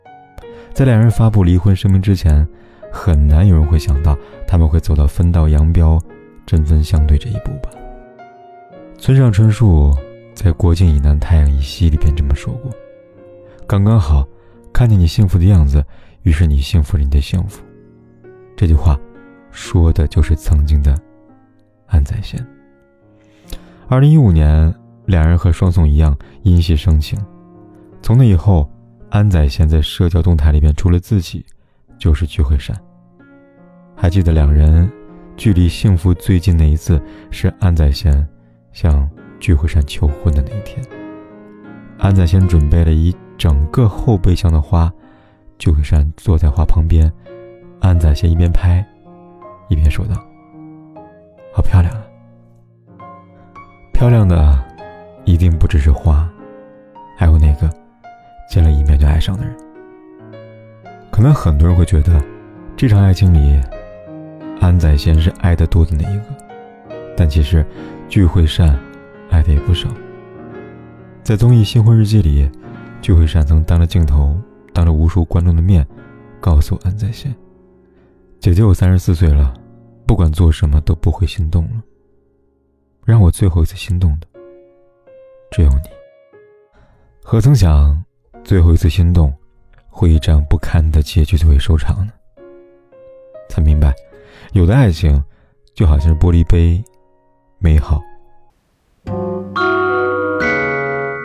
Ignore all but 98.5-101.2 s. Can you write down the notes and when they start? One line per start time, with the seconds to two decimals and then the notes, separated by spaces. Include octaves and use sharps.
99.07 G2 F3 F#4
99.56 E4 F#4 C#6 D#6 F6
99.90 D#4 B4
100.40 D#2 C#3 F#6 B6 C#7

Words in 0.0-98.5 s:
在两人发布离婚声明之前。很难有人会想到他们会走到分道扬镳、针锋相对这一步吧。村上春树在《国境以南，太阳以西》里边这么说过：“刚刚好，看见你幸福的样子，于是你幸福了你的幸福。”这句话说的就是曾经的安宰贤。二零一五年，两人和双宋一样因戏生情，从那以后，安宰贤在社交动态里边除了自己。就是聚会山。还记得两人距离幸福最近的一次是安宰贤向聚会山求婚的那一天。安宰贤准备了一整个后备箱的花，聚会山坐在花旁边，安宰先一边拍，一边说道：“好漂亮啊！漂亮的，一定不只是花，还有那个见了一面就爱上的人。可能很多人会觉得，这场爱情里，安宰先是爱的多的那一个，但其实聚会善爱的也不少。在综艺《新婚日记》里。”聚会上曾当着镜头，当着无数观众的面，告诉安在线：“姐姐，我三十四岁了，不管做什么都不会心动了。让我最后一次心动的，只有你。何曾想，最后一次心动，会以这样不堪的结局作为收场呢？才明白，有的爱情，就好像是玻璃杯，美好